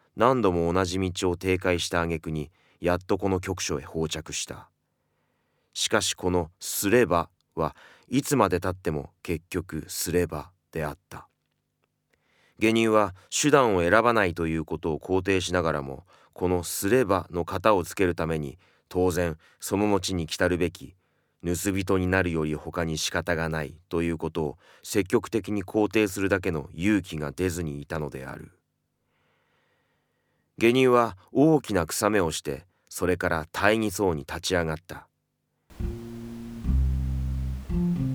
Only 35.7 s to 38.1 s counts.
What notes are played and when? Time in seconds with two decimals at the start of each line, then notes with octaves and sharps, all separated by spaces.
35.80 A#2
36.64 C2
37.69 F3
37.96 C3